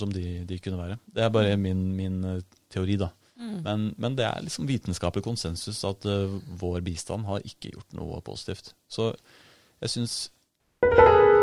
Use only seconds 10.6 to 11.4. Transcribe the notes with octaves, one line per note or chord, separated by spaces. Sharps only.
B4
A#4
A4 B4
G#4 A#4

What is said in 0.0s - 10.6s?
som de, de kunne være. Det er bare min, min eh, teori, da. Men, men det er liksom vitenskapelig konsensus at uh, vår bistand har ikke gjort noe positivt. Så jeg syns